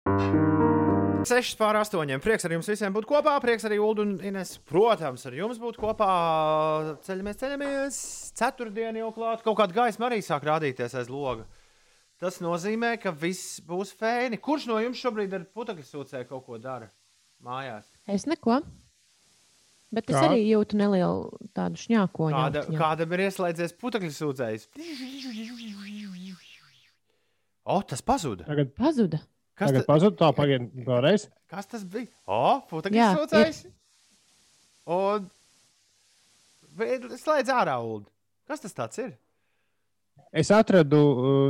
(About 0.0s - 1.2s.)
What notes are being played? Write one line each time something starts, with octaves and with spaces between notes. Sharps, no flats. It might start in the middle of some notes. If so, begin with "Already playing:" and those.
G2
D#3
A#3
G2